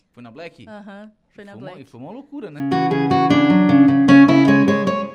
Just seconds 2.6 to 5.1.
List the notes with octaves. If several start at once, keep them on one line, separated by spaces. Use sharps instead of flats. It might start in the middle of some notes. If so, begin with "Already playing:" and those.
Already playing: C#3
E3 F#4
C#3 G#4
E3 F#4
C#3 D4
F#3
C#3
C#3
C#3 C#4
C#3 E4
G#3 C#5
G#3 C#5
G#3 C#5